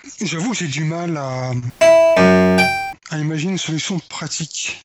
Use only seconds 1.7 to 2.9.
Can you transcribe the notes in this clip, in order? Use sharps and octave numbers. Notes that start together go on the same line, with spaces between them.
E4
F#2
G5